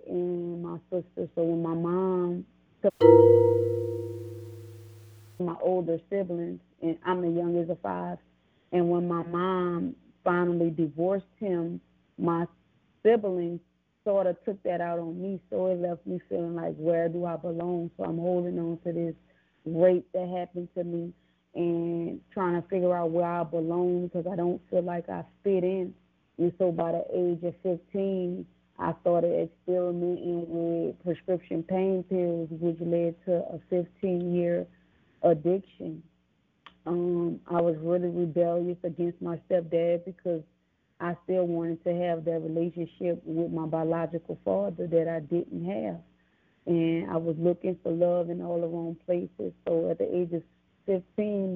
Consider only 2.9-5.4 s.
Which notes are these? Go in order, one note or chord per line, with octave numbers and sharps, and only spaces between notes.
G#2 E4 F4 A#4 B4 A#5